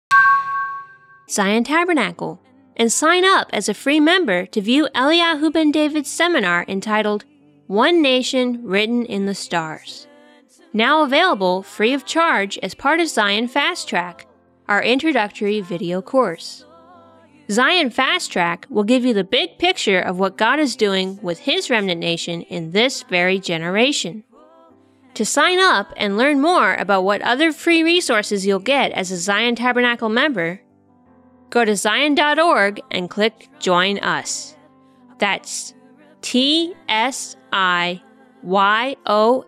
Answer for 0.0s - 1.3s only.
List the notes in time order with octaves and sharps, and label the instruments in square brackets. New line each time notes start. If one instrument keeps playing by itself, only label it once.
[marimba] C#6 G6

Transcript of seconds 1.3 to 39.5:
Tsiyon Tabernacle, and sign up as a free member to view Eliyahu Ben David's seminar entitled One Nation Written in the Stars. Now available free of charge as part of Tsiyon Fast Track, our introductory video course. Tsiyon Fast Track will give you the big picture of what God is doing with His remnant nation in this very generation. To sign up and learn more about what other free resources you'll get as a Tsiyon Tabernacle member, go to tsiyon.org and click Join Us. That's T S I Y O